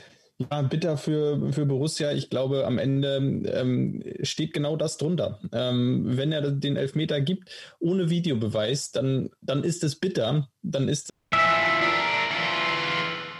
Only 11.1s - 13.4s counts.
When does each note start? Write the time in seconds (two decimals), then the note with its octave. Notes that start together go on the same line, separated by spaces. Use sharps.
11.33 E3 F3 E5
11.82 D4 A#4
12.31 E3 F4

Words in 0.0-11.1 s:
Ja, bitter für, für Borussia. Ich glaube, am Ende ähm, steht genau das drunter. Ähm, wenn er den Elfmeter gibt, ohne Videobeweis, dann, dann ist es bitter, dann ist